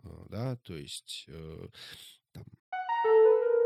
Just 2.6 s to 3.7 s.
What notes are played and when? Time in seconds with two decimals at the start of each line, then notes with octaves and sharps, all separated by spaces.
2.72 F#5
2.89 A#5
3.04 A4
3.25 B4
3.42 A#4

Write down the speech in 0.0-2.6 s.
да, то есть э, там,